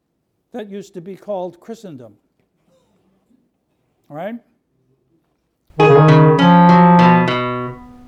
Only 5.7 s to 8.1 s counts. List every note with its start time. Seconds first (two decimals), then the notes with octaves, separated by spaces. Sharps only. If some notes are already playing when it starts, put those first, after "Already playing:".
5.79 D#3 G#4
5.88 C#3
5.98 D#3
6.08 C#3
6.39 F3 C#4
6.69 F#3
6.99 B2
7.28 B2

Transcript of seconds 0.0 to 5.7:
That used to be called Christendom. Right?